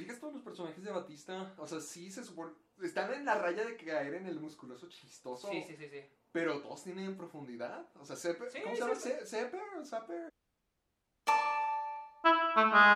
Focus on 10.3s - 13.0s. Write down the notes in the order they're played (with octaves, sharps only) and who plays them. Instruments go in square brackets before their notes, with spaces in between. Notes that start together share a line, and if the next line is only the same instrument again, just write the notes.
[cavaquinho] D5 A5 D6
[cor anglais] E4
A3
G#3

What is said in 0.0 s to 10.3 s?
fijas todos los personajes de Batista, o sea, sí se supone... Están en la raya de caer en el musculoso chistoso. Sí, sí, sí, sí. Pero todos tienen profundidad. O sea, Sepper, Sí, ¿cómo se llama? Zapper